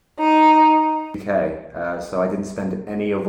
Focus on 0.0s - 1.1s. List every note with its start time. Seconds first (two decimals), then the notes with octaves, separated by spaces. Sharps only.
0.19 D#4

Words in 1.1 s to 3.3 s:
UK. Uh, so I didn't spend any of